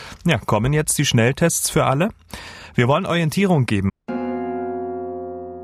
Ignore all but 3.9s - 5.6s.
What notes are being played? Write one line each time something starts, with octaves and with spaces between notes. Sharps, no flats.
F2 B3 C4 F#4 F5 G#5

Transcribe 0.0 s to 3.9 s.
Ja, kommen jetzt die Schnelltests für alle? Wir wollen Orientierung geben.